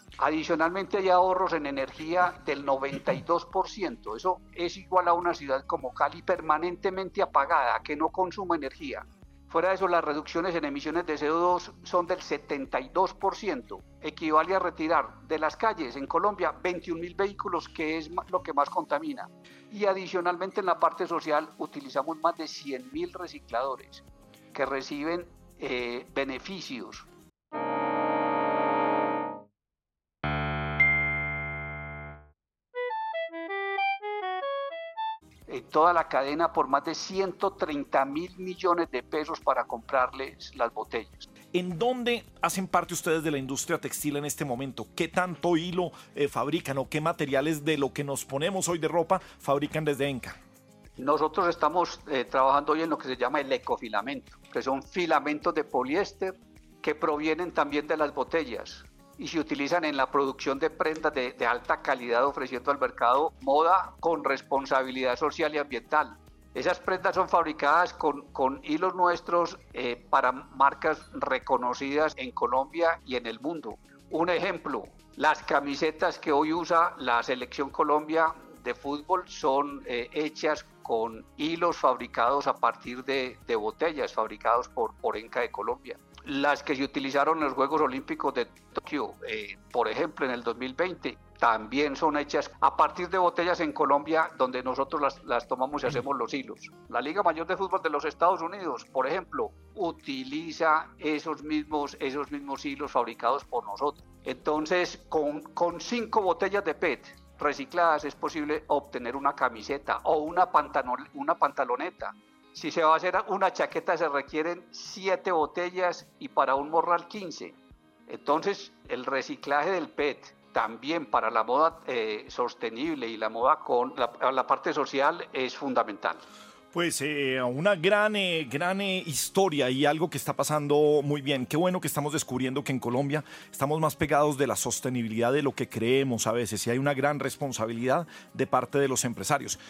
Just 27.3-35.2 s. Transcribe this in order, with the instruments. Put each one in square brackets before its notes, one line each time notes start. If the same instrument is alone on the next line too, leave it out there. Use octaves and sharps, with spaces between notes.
[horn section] G#2 C#3 A#3 D4 D#4
[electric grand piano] D2
[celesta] C7
[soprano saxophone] B4
A5
E5
E4
G4
G5
G#4
F#4
C#5
E5
A5